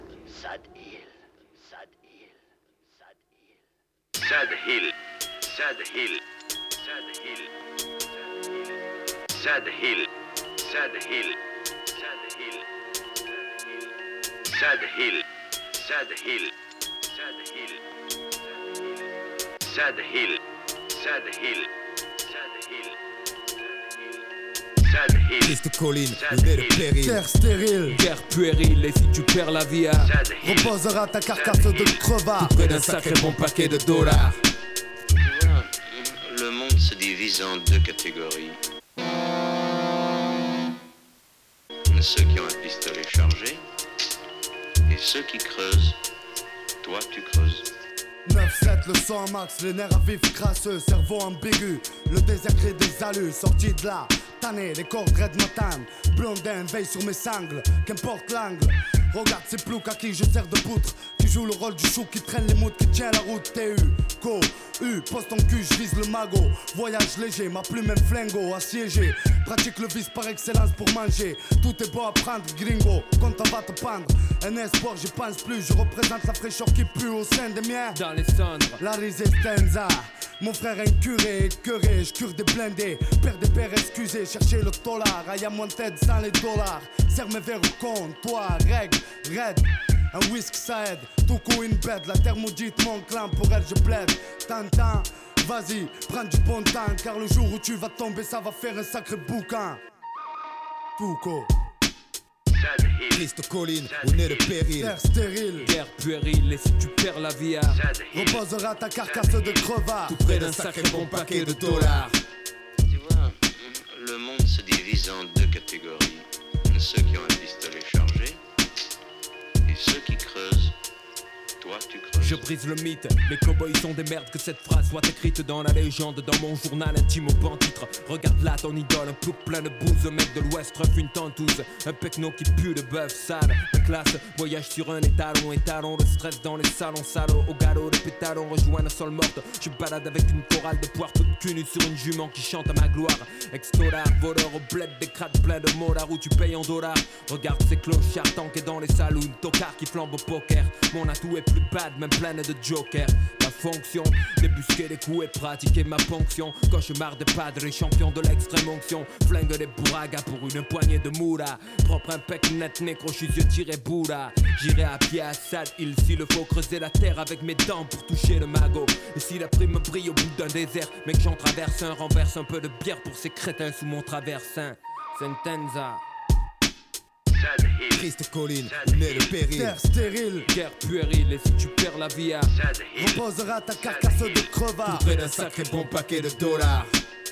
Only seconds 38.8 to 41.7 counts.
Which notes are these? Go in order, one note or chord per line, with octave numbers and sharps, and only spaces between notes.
F3 B3 E4